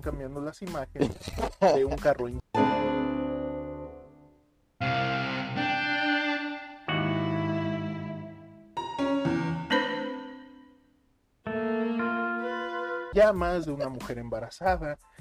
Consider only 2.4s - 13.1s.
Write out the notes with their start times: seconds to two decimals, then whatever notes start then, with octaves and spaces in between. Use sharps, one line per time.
2.54 D2 C4 D4 G#4 B4 A5
4.81 C2 C3 F5
5.57 D4 G5
6.88 D#2 G#2 E4 F#4 F#5
8.77 A#5
8.99 C#4
9.25 E2
9.70 A3 C4 D4 B4 C5 B5
11.47 A3 A#3
11.99 F4
12.40 B4